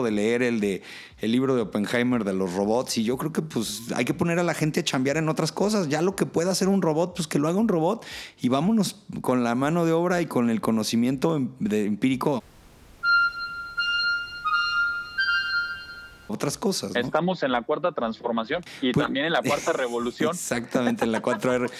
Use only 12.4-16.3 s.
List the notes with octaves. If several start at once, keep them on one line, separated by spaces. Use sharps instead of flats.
F6
F6
D#6
F6
G6
F6